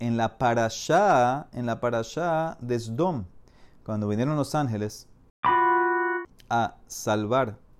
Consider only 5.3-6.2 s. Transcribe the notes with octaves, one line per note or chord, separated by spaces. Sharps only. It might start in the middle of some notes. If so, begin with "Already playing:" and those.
F4 F#4 B5 D6